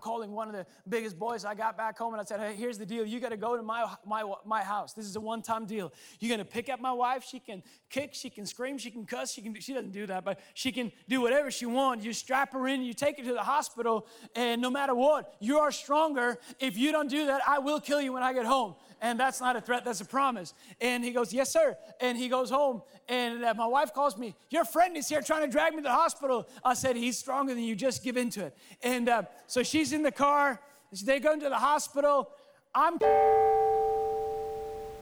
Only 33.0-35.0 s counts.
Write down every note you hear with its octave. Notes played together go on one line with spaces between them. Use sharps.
A4 D5 G5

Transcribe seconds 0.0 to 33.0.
calling one of the biggest boys. I got back home and I said, Hey, here's the deal. You gotta go to my, my, my house. This is a one time deal. You're gonna pick up my wife. She can kick, she can scream, she can cuss. She, can, she doesn't do that, but she can do whatever she wants. You strap her in, you take her to the hospital, and no matter what, you are stronger. If you don't do that, I will kill you when I get home. And that's not a threat, that's a promise. And he goes, Yes, sir. And he goes home, and my wife calls me, Your friend is here trying to drag me to the hospital. I said, He's stronger than you, just give into it. And uh, so she's in the car, they go into the hospital. I'm